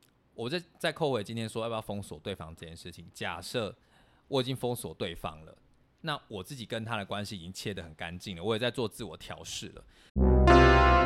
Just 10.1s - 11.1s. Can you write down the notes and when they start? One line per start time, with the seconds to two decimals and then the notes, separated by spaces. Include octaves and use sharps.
10.16 C2 B2
10.47 C3 F4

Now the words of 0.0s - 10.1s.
我在在扣回今天说要不要封锁对方这件事情，假设我已经封锁对方了，那我自己跟他的关系已经切得很干净了，我也在做自我调试了。